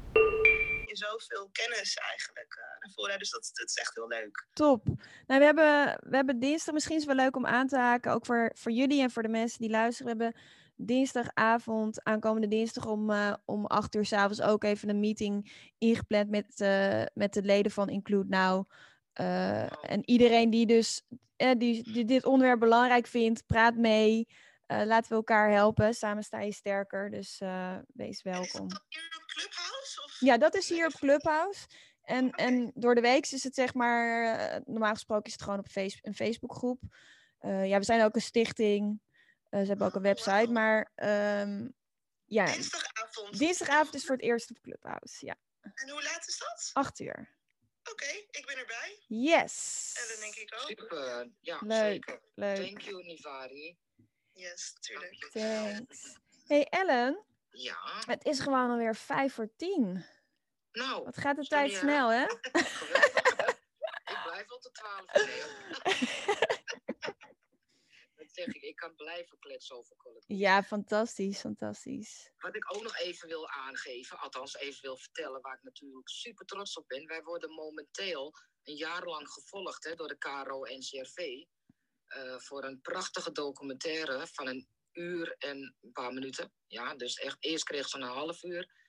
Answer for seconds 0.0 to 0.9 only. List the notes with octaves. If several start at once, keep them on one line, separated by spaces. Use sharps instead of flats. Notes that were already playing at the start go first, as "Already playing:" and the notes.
A4
D7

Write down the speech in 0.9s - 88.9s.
je zoveel kennis eigenlijk eh, naar voren. Dus dat, dat is echt heel leuk. Top. Nou, we hebben, we hebben dinsdag, misschien is het wel leuk om aan te haken, ook voor, voor jullie en voor de mensen die luisteren. We hebben dinsdagavond, aankomende dinsdag om, eh, om 8 uur s'avonds ook even een meeting ingepland met, eh, met de leden van Include Now. Eh, en iedereen die dus eh, die, die dit onderwerp belangrijk vindt, praat mee. Eh, laten we elkaar helpen. Samen sta je sterker. Dus wees En is welkom. dat hier op Clubhouse? Of? Ja, dat is hier op Clubhouse. En, en door de week is het zeg maar, normaal gesproken is het gewoon op face, een Facebookgroep. Ja, we zijn ook een stichting. Ze hebben ook een website. Maar ehm, ja, Dinsdagavond. dinsdagavond is voor het eerst op Clubhouse. Ja, En hoe laat is dat? acht uur. Oké, ik ben erbij. Yes. En dan denk ik ook. Super, ja, Leuk, zeker. leuk. Thank you, Nivari. Yes, tuurlijk. Thanks. Hey Ellen, Ja, het is gewoon alweer vijf voor tien. nou, Wat gaat de Sorry, tijd snel, hè? geweldig. ik blijf al tot twaalf uur. nee, hoor. Dat zeg ik, ik kan blijven kletsen over collectief. Ja, fantastisch, fantastisch. Wat ik ook nog even wil aangeven, althans even wil vertellen, waar ik natuurlijk super trots op ben. Wij worden momenteel een jaar lang gevolgd hè, door de KRO-NCRV eh voor een prachtige documentaire van een uur en een paar minuten. Ja, dus echt, eerst kreeg ze een half uur,